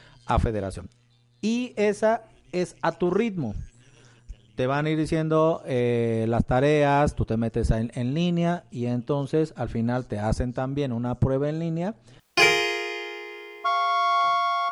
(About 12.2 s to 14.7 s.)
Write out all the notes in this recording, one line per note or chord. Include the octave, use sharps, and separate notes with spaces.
F4 G#4 A#4
F5 C#6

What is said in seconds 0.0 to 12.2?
a federación. Y esa es a tu ritmo. Te van a ir diciendo eh, las tareas, tú te metes en, en línea y entonces al final te hacen también una prueba en línea.